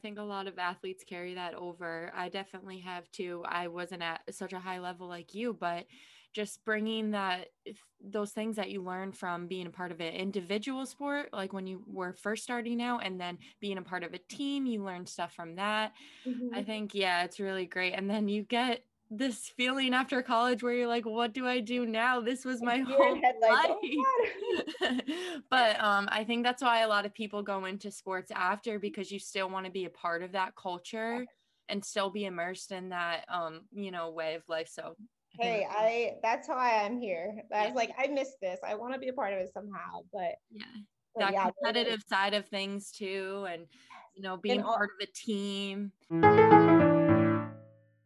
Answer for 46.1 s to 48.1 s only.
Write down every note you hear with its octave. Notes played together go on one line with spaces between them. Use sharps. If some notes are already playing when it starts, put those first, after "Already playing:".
Already playing: E3
A2 G#4
A4
E3 G#4
E4
E3 D4
A2